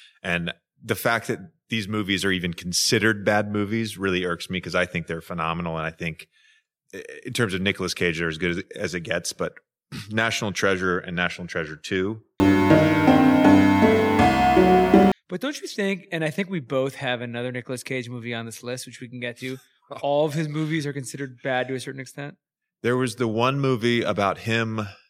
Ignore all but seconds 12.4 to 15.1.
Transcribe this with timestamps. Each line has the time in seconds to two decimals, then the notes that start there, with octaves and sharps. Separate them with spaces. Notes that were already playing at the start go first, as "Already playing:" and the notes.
Already playing: G2 F#3
12.70 D#3
13.07 C4
13.44 G2
13.82 A3
14.19 C2
14.56 F#3
14.93 G3